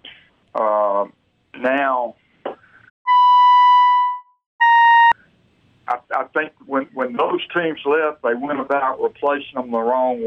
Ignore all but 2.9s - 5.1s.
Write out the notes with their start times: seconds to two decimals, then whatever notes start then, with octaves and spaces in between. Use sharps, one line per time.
3.08 B5
4.61 A#5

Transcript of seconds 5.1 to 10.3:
I, I think when when those teams left, they went about replacing them the wrong